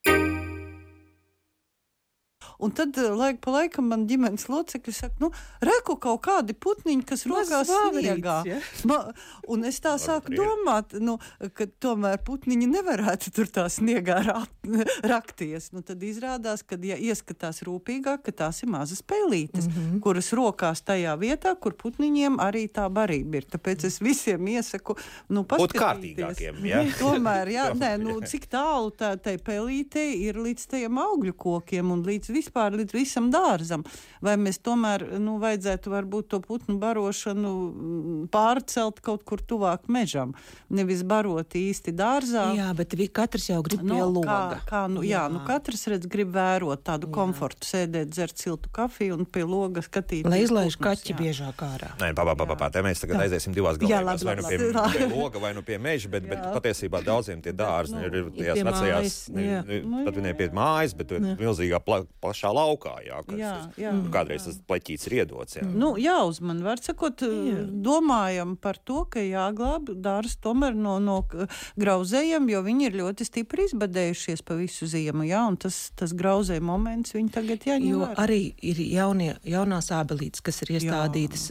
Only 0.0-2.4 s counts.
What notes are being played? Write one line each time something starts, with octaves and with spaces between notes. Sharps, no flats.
F2 D#4 G4 D7 D#7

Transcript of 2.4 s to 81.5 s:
Un tad eh, laika pa laikam man ģimenes locekļi saka, nu, reku kaut kādi putniņi, kas Mazs rokās sniegā. ja? Ma, un es tā sāku arī ir. domāt, nu, ka tomēr putniņi nevarētu tur tā sniegā rak- rakties. Nu, tad izrādās, ka, ja ieskatās rūpīgāk, ka tās ir mazas pelītes, mm. -hmm. kuras rokās tajā vietā, kur putniņiem arī tā barība ir. Tāpēc es visiem iesaku, nu, Būt paskatīties. kārtīgākiem, ja? Tomēr, jā, nē, nu, jā. cik tālu tā tai pelītei ir līdz tajiem augļu kokiem un līdz vispār līdz visam dārzam. Vai mēs tomēr, nu, vajadzētu varbūt to putnu barošanu mm, pārcelt kaut kur tuvāk mežam, nevis barot īsti dārzā. jā, bet katrs jau grib Nu, pie kā, loga. kā, nu, jā. Jā, nu, katrs redz, grib vērot tādu jā. komfortu, sēdēt, dzert siltu kafiju un pie loga skatīties. Lai izlaiž kaķi jā. biežāk ārā. Nē, pā, pā, pā, pā, pā, te mēs tagad Jā. aiziesim divās Jā, galvās. labi, Vai nu pie, pie loga, vai nu pie meža, bet, bet patiesībā daudziem tie dārzi nu, ir, ir tajās pie ne, jā. ne, pat ne pie mājas, bet milzīgā pla, plašā laukā, jā, kas Jā, tas- jā, nu, kādreiz tas pleķīts ir iedots. Jā. Nu, jāuzman, var sakot, domājam par to, ka jāglāb dārsts tomēr no, no grauzējiem, jo viņi ir ļoti stipri izbadējušies pa visu ziemu, jā, un tas, tas grauzēja moments viņi tagad jāņem Jo vērā. arī ir jaunie, jaunās ābelītes, kas ir iestādītas.